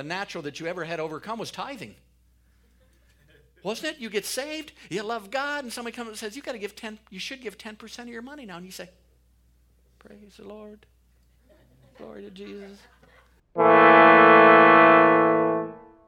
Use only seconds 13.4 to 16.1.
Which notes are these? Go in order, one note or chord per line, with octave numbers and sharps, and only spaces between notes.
A2 E3 A3 A#3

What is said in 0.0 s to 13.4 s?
the natural that you ever had overcome was tithing. Wasn't it? You get saved, you love God, and somebody comes and says, You gotta give 10, you should give 10% of your money now. And you say, Praise the Lord. Glory to Jesus.